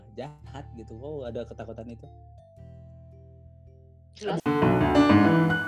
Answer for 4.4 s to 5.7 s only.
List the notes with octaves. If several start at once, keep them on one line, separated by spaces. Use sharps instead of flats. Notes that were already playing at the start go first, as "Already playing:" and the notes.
D3
B1
D2
D4
G#2
E3
F#6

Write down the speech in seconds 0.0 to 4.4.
jahat gitu. Oh ada ketakutan itu? Jelas